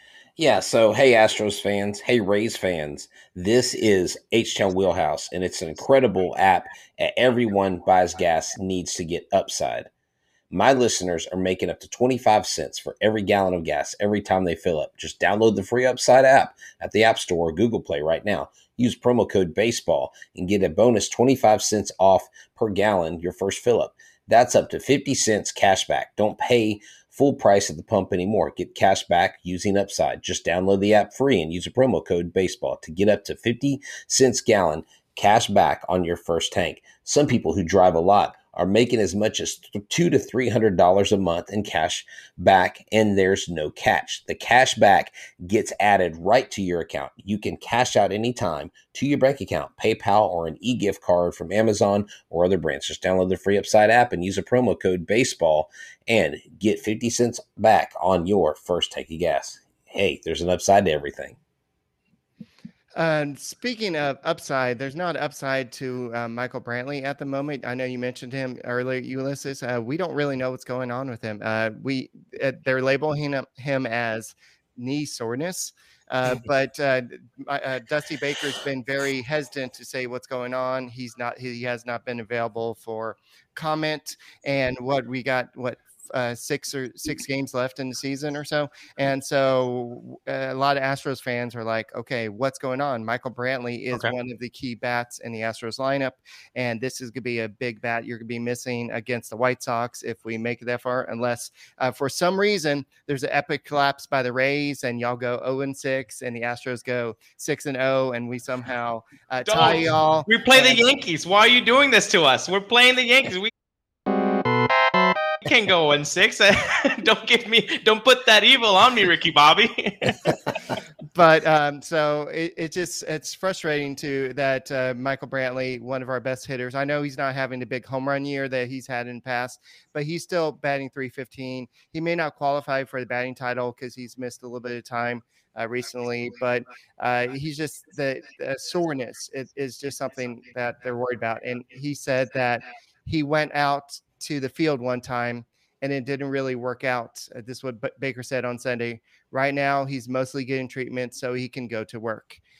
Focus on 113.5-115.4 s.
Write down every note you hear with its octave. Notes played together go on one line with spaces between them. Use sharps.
G3 G#3 C4 F#4
B2 A4 B4 C6
C5 E5 G5 G#5 A#5 C6
F#3 C5 E5 A5 B5 C6
D#5 G5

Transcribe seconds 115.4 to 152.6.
can't go one six. don't give me. Don't put that evil on me, Ricky Bobby. but um, so it, it just it's frustrating to that uh, Michael Brantley, one of our best hitters. I know he's not having the big home run year that he's had in the past, but he's still batting 315. He may not qualify for the batting title because he's missed a little bit of time uh, recently, but uh, he's just the, the soreness is, is just something that they're worried about. And he said that he went out to the field one time and it didn't really work out. Uh, this is what B- Baker said on Sunday. Right now, he's mostly getting treatment so he can go to work.